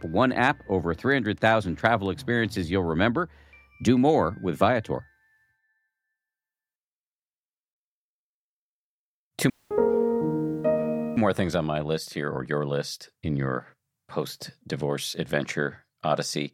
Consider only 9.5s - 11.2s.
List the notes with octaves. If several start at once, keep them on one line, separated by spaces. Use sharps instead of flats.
G#4
A#3 A#4
D#3
A#3 D#5